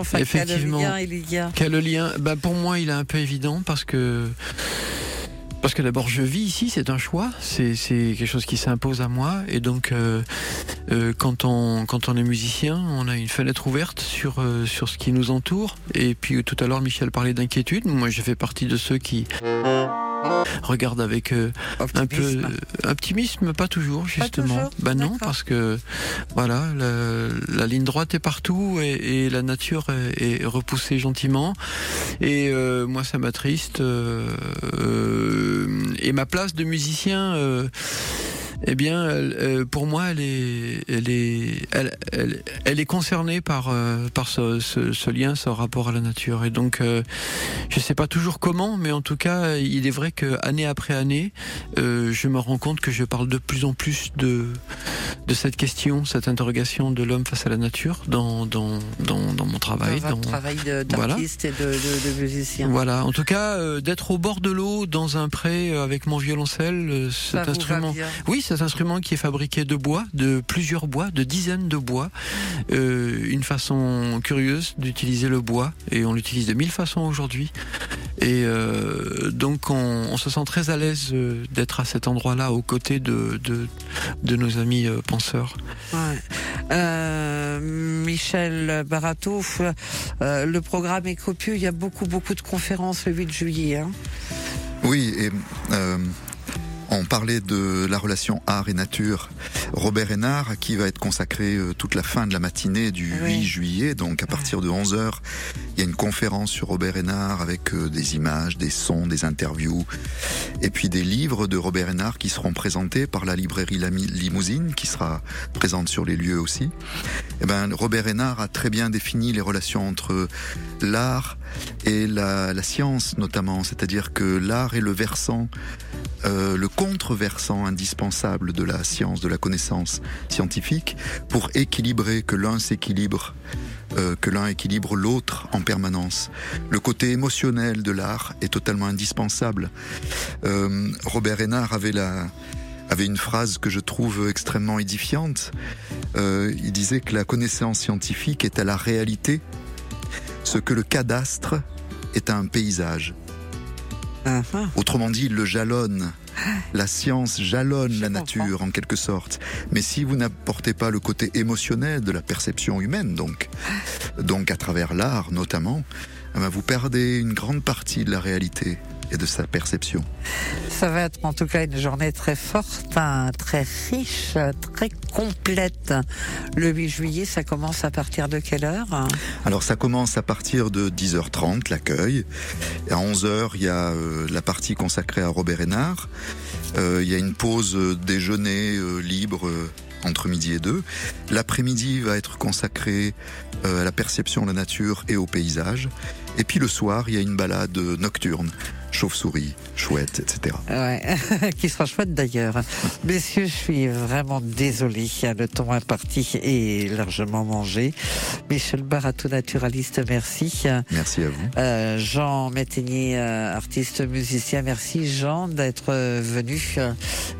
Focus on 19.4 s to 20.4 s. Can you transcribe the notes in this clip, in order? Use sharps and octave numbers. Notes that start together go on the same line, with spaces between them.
A#2
A#3 D4
C3 D4 G4
C4 F4
A#3 D4
D3
F3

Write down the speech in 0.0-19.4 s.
Enfin, Effectivement. Quel lien il y a Quel lien? Bah Pour moi, il est un peu évident parce que parce que d'abord je vis ici, c'est un choix, c'est quelque chose qui s'impose à moi. Et donc euh, euh, quand on quand on est musicien, on a une fenêtre ouverte sur euh, sur ce qui nous entoure. Et puis tout à l'heure Michel parlait d'inquiétude, moi je fais partie de ceux qui